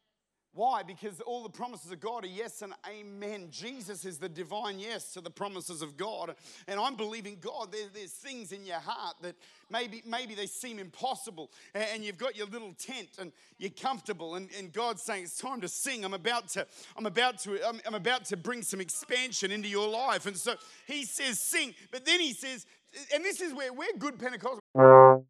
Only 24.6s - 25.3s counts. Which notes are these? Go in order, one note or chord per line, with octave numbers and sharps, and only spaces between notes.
C3